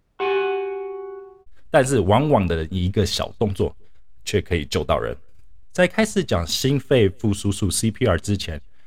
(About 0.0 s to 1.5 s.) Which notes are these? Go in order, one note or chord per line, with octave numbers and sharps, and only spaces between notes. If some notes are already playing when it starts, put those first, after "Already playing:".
F#4 G4 F#5 G#5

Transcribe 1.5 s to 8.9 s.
但是往往的一个小动作却可以救到人。在开始讲心肺复苏术 CPR 之前，